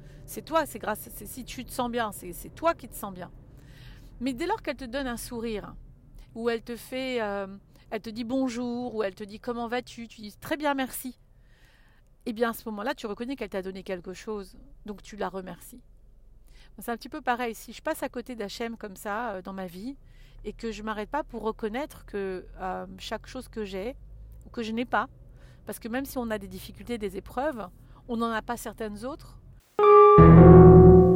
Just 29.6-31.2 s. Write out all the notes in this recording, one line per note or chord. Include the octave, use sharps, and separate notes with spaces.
G#4 D6
D#1 E3
F3 F#4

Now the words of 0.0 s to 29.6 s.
C'est toi, c'est grâce, c'est si tu te sens bien, c'est toi qui te sens bien. Mais dès lors qu'elle te donne un sourire, ou elle te fait, euh, elle te dit bonjour, ou elle te dit comment vas-tu, tu dis très bien merci. Eh bien à ce moment-là, tu reconnais qu'elle t'a donné quelque chose, donc tu la remercies. C'est un petit peu pareil. Si je passe à côté d'Hachem comme ça euh, dans ma vie et que je m'arrête pas pour reconnaître que euh, chaque chose que j'ai ou que je n'ai pas, parce que même si on a des difficultés, des épreuves, on n'en a pas certaines autres.